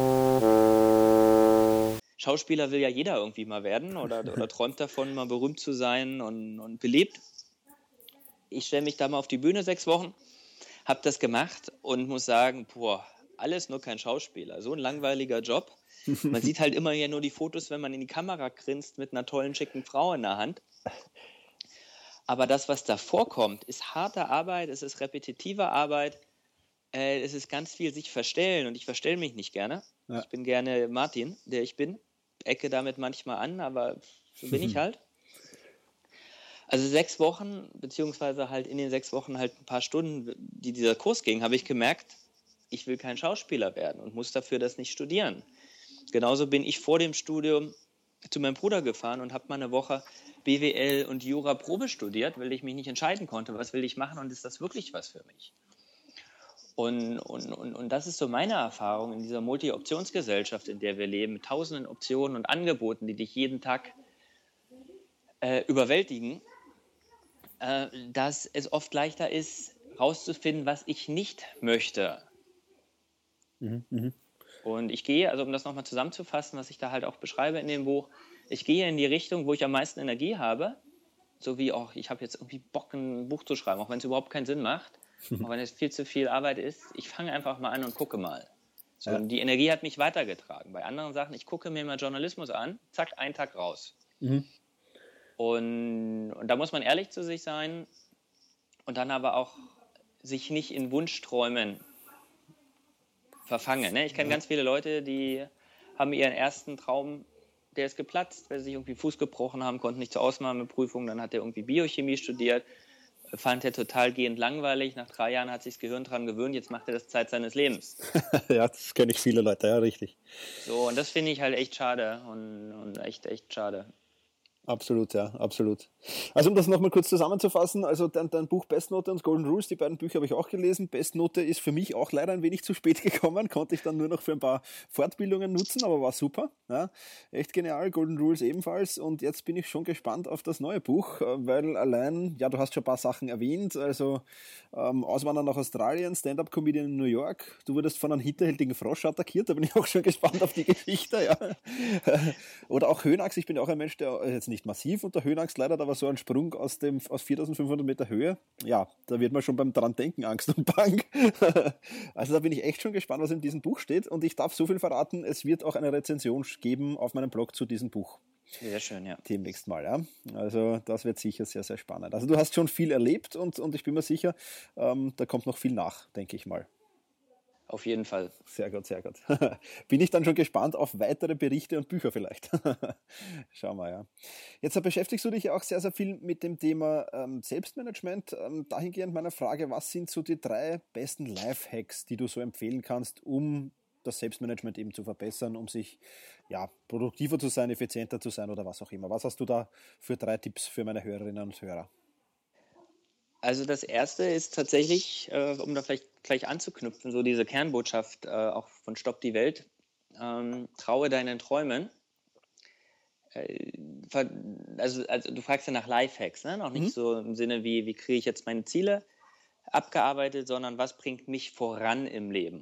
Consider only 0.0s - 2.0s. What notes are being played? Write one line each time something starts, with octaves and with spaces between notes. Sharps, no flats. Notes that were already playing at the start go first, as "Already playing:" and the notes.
Already playing: C3
A2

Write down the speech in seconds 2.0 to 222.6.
Schauspieler will ja jeder irgendwie mal werden oder, oder träumt davon, mal berühmt zu sein und, und belebt. Ich stelle mich da mal auf die Bühne sechs Wochen, habe das gemacht und muss sagen, boah, alles nur kein Schauspieler, so ein langweiliger Job. Man sieht halt immer ja nur die Fotos, wenn man in die Kamera grinst mit einer tollen, schicken Frau in der Hand. Aber das, was da vorkommt, ist harte Arbeit, es ist repetitive Arbeit, äh, es ist ganz viel sich verstellen und ich verstelle mich nicht gerne. Ja. Ich bin gerne Martin, der ich bin, ecke damit manchmal an, aber so bin ich halt. Also sechs Wochen, beziehungsweise halt in den sechs Wochen halt ein paar Stunden, die dieser Kurs ging, habe ich gemerkt, ich will kein Schauspieler werden und muss dafür das nicht studieren. Genauso bin ich vor dem Studium zu meinem Bruder gefahren und habe mal eine Woche BWL und Jura Probe studiert, weil ich mich nicht entscheiden konnte, was will ich machen und ist das wirklich was für mich. Und, und, und, und das ist so meine Erfahrung in dieser Multi-Optionsgesellschaft, in der wir leben, mit tausenden Optionen und Angeboten, die dich jeden Tag äh, überwältigen, äh, dass es oft leichter ist, herauszufinden, was ich nicht möchte. Mhm, mh. Und ich gehe, also um das nochmal zusammenzufassen, was ich da halt auch beschreibe in dem Buch, ich gehe in die Richtung, wo ich am meisten Energie habe. so wie auch, ich habe jetzt irgendwie Bock, ein Buch zu schreiben, auch wenn es überhaupt keinen Sinn macht, auch wenn es viel zu viel Arbeit ist. Ich fange einfach mal an und gucke mal. So, ja. Die Energie hat mich weitergetragen. Bei anderen Sachen, ich gucke mir mal Journalismus an, zack, einen Tag raus. Mhm. Und, und da muss man ehrlich zu sich sein und dann aber auch sich nicht in Wunschträumen verfangen. Ne? Ich kenne ja. ganz viele Leute, die haben ihren ersten Traum, der ist geplatzt, weil sie sich irgendwie Fuß gebrochen haben, konnten nicht zur Ausnahmeprüfung, dann hat er irgendwie Biochemie studiert, fand er total gehend langweilig. Nach drei Jahren hat sich das Gehirn dran gewöhnt, jetzt macht er das Zeit seines Lebens. ja, das kenne ich viele Leute, ja, richtig. So, und das finde ich halt echt schade und, und echt, echt schade. Absolut, ja, absolut. Also um das nochmal kurz zusammenzufassen, also dein, dein Buch Bestnote und Golden Rules, die beiden Bücher habe ich auch gelesen. Bestnote ist für mich auch leider ein wenig zu spät gekommen, konnte ich dann nur noch für ein paar Fortbildungen nutzen, aber war super. Ja, echt genial, Golden Rules ebenfalls. Und jetzt bin ich schon gespannt auf das neue Buch, äh, weil allein, ja, du hast schon ein paar Sachen erwähnt, also ähm, Auswandern nach Australien, Stand-Up-Comedian in New York, du wurdest von einem hinterhältigen Frosch attackiert, da bin ich auch schon gespannt auf die Geschichte, ja. Oder auch Höhenachs, ich bin auch ein Mensch, der jetzt nicht massiv unter Höhenangst leidet, aber so ein Sprung aus, dem, aus 4500 Meter Höhe, ja, da wird man schon beim dran denken, Angst und Bang. also da bin ich echt schon gespannt, was in diesem Buch steht und ich darf so viel verraten, es wird auch eine Rezension geben auf meinem Blog zu diesem Buch. Sehr schön, ja. Demnächst mal, ja. Also das wird sicher sehr, sehr spannend. Also du hast schon viel erlebt und, und ich bin mir sicher, ähm, da kommt noch viel nach, denke ich mal. Auf jeden Fall. Sehr gut, sehr gut. Bin ich dann schon gespannt auf weitere Berichte und Bücher vielleicht. Schau mal, ja. Jetzt beschäftigst du dich ja auch sehr, sehr viel mit dem Thema ähm, Selbstmanagement. Ähm, dahingehend meine Frage, was sind so die drei besten Lifehacks, die du so empfehlen kannst, um das Selbstmanagement eben zu verbessern, um sich ja, produktiver zu sein, effizienter zu sein oder was auch immer. Was hast du da für drei Tipps für meine Hörerinnen und Hörer? Also das erste ist tatsächlich, äh, um da vielleicht gleich anzuknüpfen, so diese Kernbotschaft äh, auch von Stopp die Welt, ähm, traue deinen Träumen. Äh, also, also du fragst ja nach Lifehacks, ne? noch nicht mhm. so im Sinne wie, wie kriege ich jetzt meine Ziele abgearbeitet, sondern was bringt mich voran im Leben.